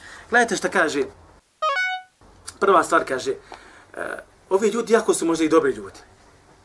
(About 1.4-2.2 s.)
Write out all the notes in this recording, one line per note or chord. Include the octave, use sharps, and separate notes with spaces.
D#5
C#5
F#5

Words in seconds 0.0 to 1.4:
Gledajte šta kaže.